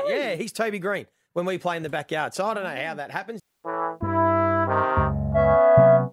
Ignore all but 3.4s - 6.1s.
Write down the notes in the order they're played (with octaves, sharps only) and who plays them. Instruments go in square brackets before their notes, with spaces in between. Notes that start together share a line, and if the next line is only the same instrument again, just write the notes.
[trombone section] A2 E3
[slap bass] G2 [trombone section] E4
[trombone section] C3 D#3
[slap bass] C#2 F#2
[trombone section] B3 C#4 [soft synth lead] E5
[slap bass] C3 F#3 A#3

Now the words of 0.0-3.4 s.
really? Yeah, he's Toby Greene. When we play in the backyard, so I don't know how that happens.